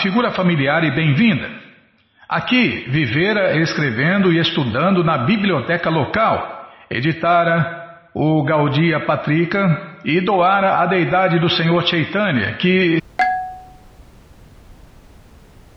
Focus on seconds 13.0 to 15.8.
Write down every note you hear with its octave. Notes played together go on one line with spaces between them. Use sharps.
F#5 G#6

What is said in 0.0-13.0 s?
figura familiar e bem-vinda. Aqui vivera escrevendo e estudando na biblioteca local, editara o Gaudia Patrika e doara a deidade do Senhor Chaitanya, que